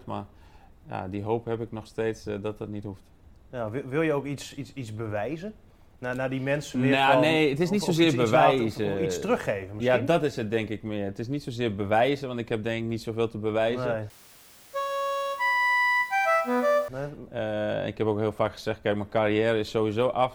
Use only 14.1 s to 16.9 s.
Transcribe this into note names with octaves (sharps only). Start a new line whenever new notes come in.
C#5
B5
G5
E5
B3
D5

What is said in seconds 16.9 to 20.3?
Nee, nee. Eh, ik heb ook heel vaak gezegd, kijk, mijn carrière is sowieso af.